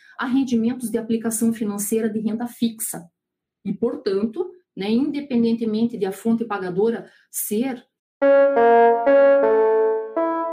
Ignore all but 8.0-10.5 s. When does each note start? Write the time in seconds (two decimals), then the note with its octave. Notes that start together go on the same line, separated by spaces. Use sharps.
8.21 C#4
8.56 A#3
9.07 C#4
9.43 A3
10.16 E4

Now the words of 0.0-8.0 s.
a rendimentos de aplicação financeira de renda fixa. E, portanto, né, independentemente de a fonte pagadora ser